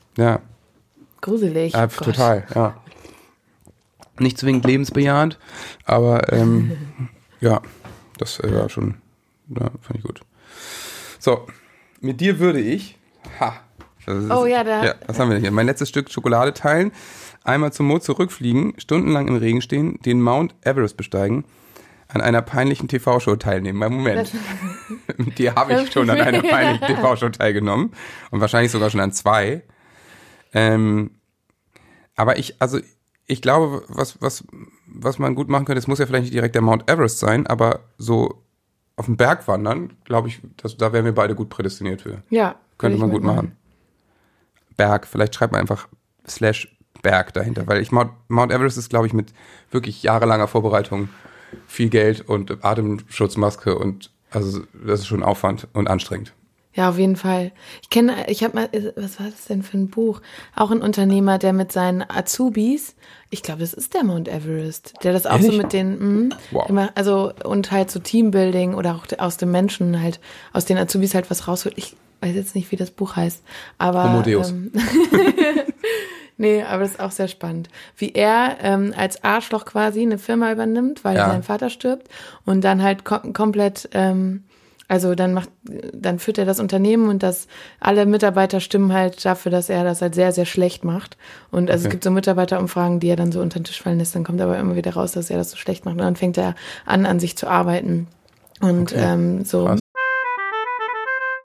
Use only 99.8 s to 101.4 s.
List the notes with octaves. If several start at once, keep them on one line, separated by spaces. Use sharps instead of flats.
C5
B4
G4
A4
B4
A4
B4
A4
C5
C5